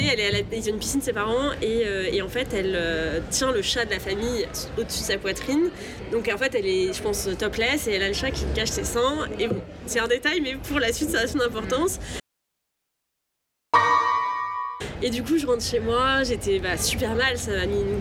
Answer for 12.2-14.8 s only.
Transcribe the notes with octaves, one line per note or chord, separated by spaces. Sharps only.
B5 C#6 D6 A#6